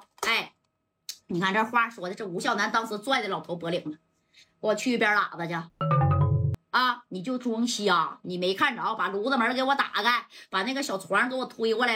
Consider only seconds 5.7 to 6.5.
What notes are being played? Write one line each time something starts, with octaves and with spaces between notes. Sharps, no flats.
D#3
C#3
F#2
D3
A#2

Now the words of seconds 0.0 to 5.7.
哎，你看这话说的，这吴孝南当时拽着老头脖领子，我去一边拉子去